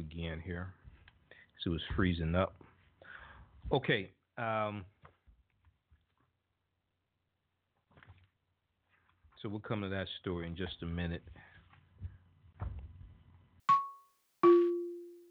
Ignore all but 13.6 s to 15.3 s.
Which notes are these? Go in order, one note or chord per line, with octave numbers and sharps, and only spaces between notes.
C#6
F4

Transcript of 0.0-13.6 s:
again here. So it's freezing up. Okay. Um, so we'll come to that story in just a minute.